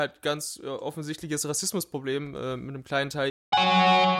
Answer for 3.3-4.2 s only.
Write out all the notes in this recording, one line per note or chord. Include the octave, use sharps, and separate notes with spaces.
C#5 F#5 G#5